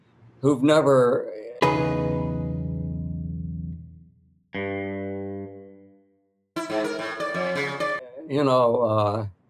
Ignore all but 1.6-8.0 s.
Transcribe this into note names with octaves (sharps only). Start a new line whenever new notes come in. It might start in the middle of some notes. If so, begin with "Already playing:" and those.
B1 E2 C#3 D#4 G#4 B4
G2
E4
G#2
A#4
A2
D5
F2
C#3
D5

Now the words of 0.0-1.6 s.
who've never